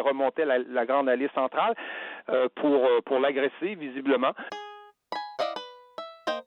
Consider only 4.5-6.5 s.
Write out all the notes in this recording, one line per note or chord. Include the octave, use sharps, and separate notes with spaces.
G#4
G#5 B5
E4 D5 D#5 F5 F#5
B4
E5
A#3 C5 D#5 G5